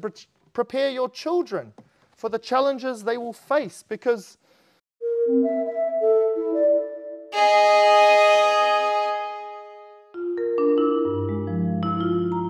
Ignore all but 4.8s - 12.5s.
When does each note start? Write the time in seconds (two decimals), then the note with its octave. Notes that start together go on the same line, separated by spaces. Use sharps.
5.01 A#4
5.27 C4
5.44 E5
5.66 E5
6.01 A4
6.36 E4
6.54 D5
7.33 G#4 D#5
10.14 F4
10.38 A#4
10.58 D4
10.78 E4
11.05 G2
11.29 G#3
11.47 F3
11.83 E4
12.01 F4
12.32 A#5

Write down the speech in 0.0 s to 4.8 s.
pre- prepare your children for the challenges they will face because